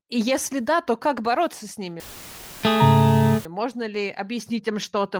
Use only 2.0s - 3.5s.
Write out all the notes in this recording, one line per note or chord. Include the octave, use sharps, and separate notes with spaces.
A3 G#4
G#2 C#3 A#5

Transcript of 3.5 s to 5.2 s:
Можно ли объяснить им что-то?